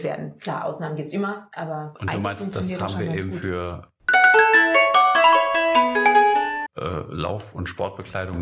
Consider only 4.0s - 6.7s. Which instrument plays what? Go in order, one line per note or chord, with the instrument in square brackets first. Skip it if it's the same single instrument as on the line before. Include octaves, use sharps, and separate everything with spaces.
[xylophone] F#6
[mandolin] F#5
[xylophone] F#6
[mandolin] A4 [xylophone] G#6
[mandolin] E4 [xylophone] A6
[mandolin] C#5
[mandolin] F#5 [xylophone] D6
[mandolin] E4 [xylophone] C#6
[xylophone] B5
[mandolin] C#5 [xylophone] C#6
[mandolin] E4
[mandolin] B3 [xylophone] B5
[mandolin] G#4
[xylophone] G#5
[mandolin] G#4
D4